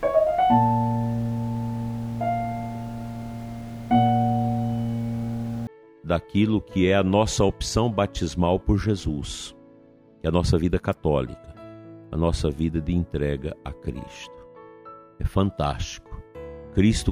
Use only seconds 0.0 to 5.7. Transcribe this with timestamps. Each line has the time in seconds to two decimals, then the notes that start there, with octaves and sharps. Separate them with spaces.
0.03 C#5
0.14 D#5
0.27 F5
0.38 F#5
0.50 A#2 A5
2.21 F5
3.90 A#2 F#5